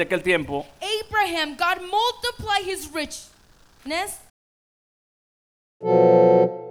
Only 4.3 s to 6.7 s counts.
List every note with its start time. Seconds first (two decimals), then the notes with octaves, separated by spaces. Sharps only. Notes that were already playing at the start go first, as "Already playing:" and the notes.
5.83 B2 F3 F#3 A4